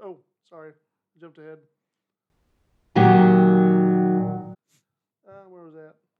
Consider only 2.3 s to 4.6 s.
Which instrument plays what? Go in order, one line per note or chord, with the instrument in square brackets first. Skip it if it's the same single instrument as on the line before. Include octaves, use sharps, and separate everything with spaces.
[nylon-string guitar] A#2 D#3 F#3 G4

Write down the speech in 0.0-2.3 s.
Oh, sorry, jumped ahead.